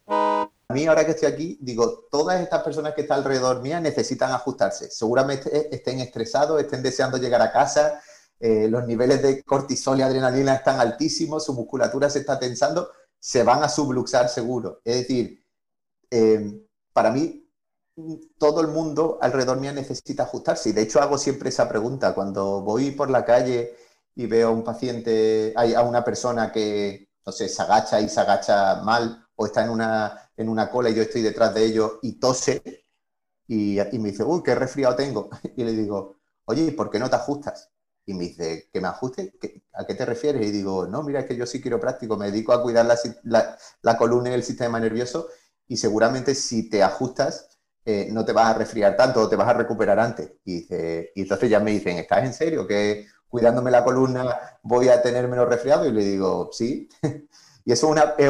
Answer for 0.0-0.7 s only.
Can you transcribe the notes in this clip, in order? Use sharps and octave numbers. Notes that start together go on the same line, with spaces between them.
G#3 D#4 B4